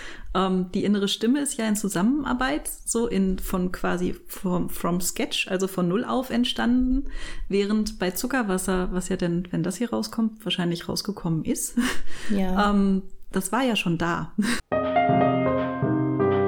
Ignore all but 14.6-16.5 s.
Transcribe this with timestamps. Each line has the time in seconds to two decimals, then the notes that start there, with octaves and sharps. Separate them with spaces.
14.71 F2 D#5
14.96 F5
15.09 C3 F3
15.21 D#5
15.46 F2 C5
15.82 C3 D#3
16.19 G2 G4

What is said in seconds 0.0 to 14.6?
ähm, die innere Stimme ist ja in Zusammenarbeit, so in von quasi from, from Sketch, also von Null auf entstanden, während bei Zuckerwasser, was ja denn, wenn das hier rauskommt, wahrscheinlich rausgekommen ist, Ja. ähm, das war ja schon da.